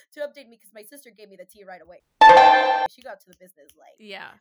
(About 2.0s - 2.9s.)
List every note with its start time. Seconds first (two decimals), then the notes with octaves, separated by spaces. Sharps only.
2.21 A5
2.29 C5
2.37 G5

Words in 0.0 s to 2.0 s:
to update me because my sister gave me the tea right away.